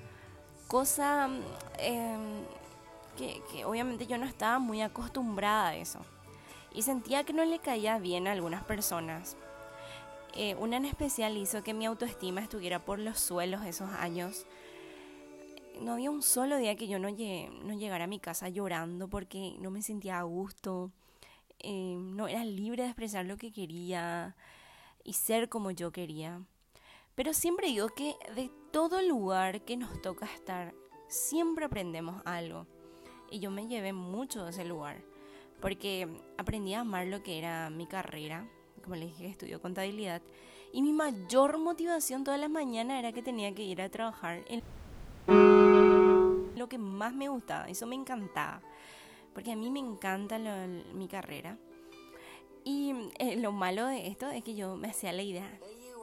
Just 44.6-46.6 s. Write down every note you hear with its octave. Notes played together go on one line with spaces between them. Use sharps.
F#3 G#3